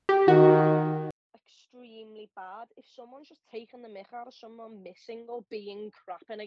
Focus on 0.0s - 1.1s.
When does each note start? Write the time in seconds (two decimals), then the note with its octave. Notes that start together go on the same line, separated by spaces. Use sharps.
0.09 G4
0.28 D#3 F#4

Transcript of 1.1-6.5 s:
extremely bad. If someone's just taking the mick out of someone missing or being crap in a